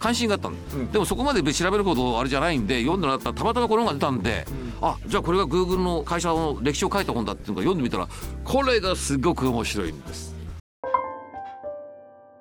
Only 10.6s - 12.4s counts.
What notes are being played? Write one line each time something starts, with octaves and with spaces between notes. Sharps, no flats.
C5
C6
A5
G5
D5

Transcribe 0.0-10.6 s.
関心があったん。で、でもそこまで調べるほどあれじゃないんで読んでなかったらたまたまこの本が出たんで、あじゃあこれがグーグルの会社の歴史を書いた本だっていうのが読んでみたらこれがすごく面白いんです。